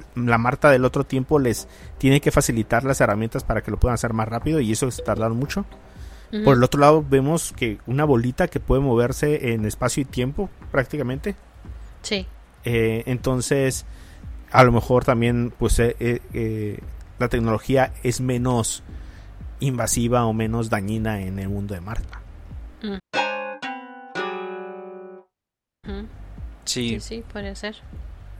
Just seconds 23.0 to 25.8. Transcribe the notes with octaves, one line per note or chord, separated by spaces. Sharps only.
G#3 D4 C5 C#5 G#5 A#5
B3 C4
F#3 G3 G#4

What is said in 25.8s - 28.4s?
Sí. Sí, sí, puede ser.